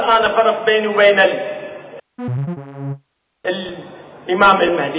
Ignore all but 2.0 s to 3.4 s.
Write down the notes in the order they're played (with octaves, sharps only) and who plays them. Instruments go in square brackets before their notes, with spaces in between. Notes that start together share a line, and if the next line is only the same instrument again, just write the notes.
[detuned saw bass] B3
B2
C#3
F3
C#3